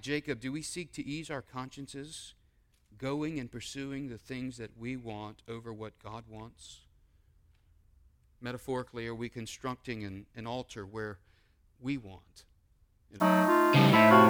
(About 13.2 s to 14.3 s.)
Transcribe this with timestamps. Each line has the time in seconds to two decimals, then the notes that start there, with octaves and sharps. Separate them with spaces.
13.21 F#3 A3 D#4
13.48 F4
13.75 C#3 F3 G3
13.93 A2 E4 C5 E5 A5
14.11 C3 F#4 F5 A5